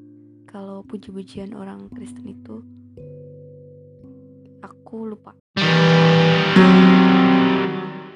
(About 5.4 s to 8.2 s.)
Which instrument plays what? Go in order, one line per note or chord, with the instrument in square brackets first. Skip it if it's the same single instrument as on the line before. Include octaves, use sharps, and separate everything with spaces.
[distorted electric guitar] D#3 G3 [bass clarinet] E3
[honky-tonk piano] F#3 [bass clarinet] C4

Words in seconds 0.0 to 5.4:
kalau puji-pujian orang Kristen itu aku lupa.